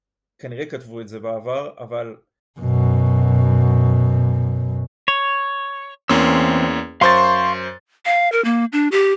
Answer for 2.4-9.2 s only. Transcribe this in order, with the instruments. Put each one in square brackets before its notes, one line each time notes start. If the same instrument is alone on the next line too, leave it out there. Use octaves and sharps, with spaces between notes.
[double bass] F#2 B2
[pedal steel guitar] C#5
[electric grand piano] E2 A#3 C#4 [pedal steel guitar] E3 C4 E6
[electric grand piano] F#2 C5 A6 [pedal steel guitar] F5 C6 C#6
[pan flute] F5
A#4
A#3
D4
G4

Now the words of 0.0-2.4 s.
כנראה כתבו את זה בעבר, אבל